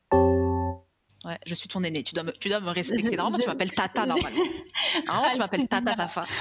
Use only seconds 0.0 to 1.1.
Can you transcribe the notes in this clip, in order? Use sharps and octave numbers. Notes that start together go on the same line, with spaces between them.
F2 C4 G4 C#5 A5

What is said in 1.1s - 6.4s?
Ouais, je suis ton aîné. Tu dois me, tu dois me respecter. normalement, tu m'appelles Tata, normalement. normalement, tu m'appelles Tata, Safa.